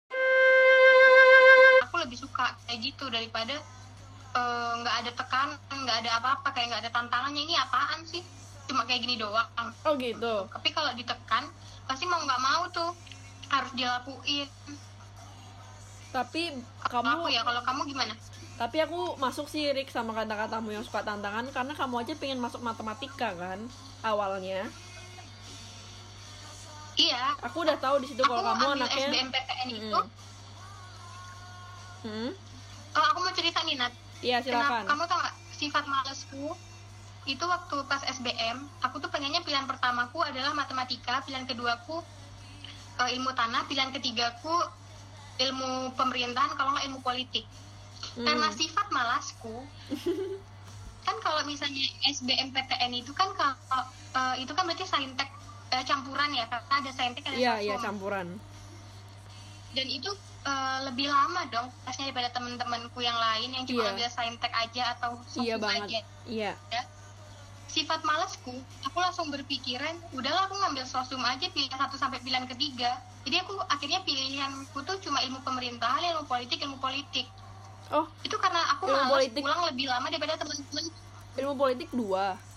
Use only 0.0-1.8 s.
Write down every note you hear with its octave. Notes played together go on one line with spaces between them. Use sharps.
C5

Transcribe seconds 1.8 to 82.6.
Aku lebih suka kayak gitu daripada eh, nggak ada tekanan nggak ada apa-apa kayak nggak ada tantangannya. Ini apaan sih? Cuma kayak gini doang. Oh gitu. Tapi kalau ditekan pasti mau nggak mau tuh harus dilakuin. Tapi kamu kamu aku ya kalau kamu gimana? Tapi aku masuk sih Rick sama kata-katamu yang suka tantangan. Karena kamu aja pengen masuk matematika kan awalnya. Iya Aku udah tahu di situ aku kalau kamu anaknya. SBMPTN itu Mm-mm. Hmm? oh, aku mau cerita nih Nat Iya Kenapa, silakan. kamu tau gak sifat malesku itu waktu pas SBM aku tuh pengennya pilihan pertamaku adalah matematika pilihan keduaku eh, ilmu tanah pilihan ketigaku ilmu pemerintahan kalau nggak ilmu politik Hmm. karena sifat malasku kan kalau misalnya SBMPTN itu kan kalau eh, itu kan berarti saintek eh, campuran ya karena ada saintek ada Iya iya sosum. campuran. dan itu eh, lebih lama dong pasnya daripada teman-temanku yang lain yang cuma Iya. ambil saintek aja atau Iya aja banget. Iya. ya sifat malasku aku langsung berpikiran udahlah aku ngambil sosum aja pilihan satu sampai pilihan ketiga jadi aku akhirnya pilihanku tuh cuma ilmu pemerintahan ilmu politik ilmu politik Oh itu karena aku Ilmu malas politik. pulang lebih lama daripada teman-teman ilmu politik dua.